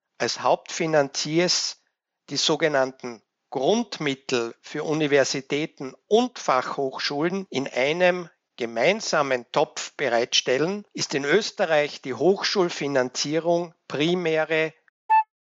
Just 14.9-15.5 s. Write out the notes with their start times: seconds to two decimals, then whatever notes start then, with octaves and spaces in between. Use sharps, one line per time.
15.10 A5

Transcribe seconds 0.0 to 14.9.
als Hauptfinanziers die sogenannten Grundmittel für Universitäten und Fachhochschulen in einem gemeinsamen Topf bereitstellen, ist in Österreich die Hochschulfinanzierung primäre